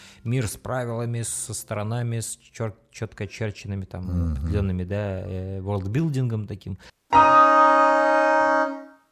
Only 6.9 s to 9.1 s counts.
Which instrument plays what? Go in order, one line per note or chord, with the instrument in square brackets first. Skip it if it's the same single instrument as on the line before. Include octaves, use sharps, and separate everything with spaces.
[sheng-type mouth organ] C#4 D#4 [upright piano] A#5 D#6